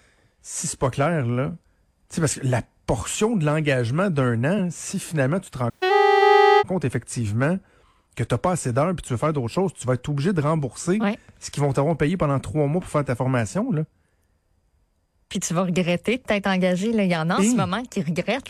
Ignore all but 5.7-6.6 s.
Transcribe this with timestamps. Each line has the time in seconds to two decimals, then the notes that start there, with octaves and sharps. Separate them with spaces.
5.82 F#4
5.90 G4 G#4
6.21 G#4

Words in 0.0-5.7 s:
si c'est pas clair, là, tu sais, parce que la portion de l'engagement d'un an, si finalement tu te rends